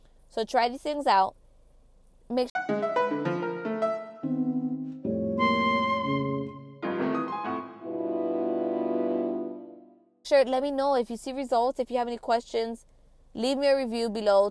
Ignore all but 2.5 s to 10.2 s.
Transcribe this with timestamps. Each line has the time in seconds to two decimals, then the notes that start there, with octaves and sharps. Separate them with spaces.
2.55 F#5
2.69 G#3
2.82 E5
2.96 B4
3.11 D3
3.25 F3
3.42 A#4
3.65 A3
3.82 E5
4.23 D#3 B3 C4
5.04 F2 A2 G3 C#5
5.39 A#3 C6
6.05 C#3
6.82 A1 G2 F3 D#4 F4
6.98 C2 C3 D#3 A3
7.12 E3 D#6
7.28 G#5 C6
7.43 F2 A2 F#5
7.83 G2 B2 B3 E4 F4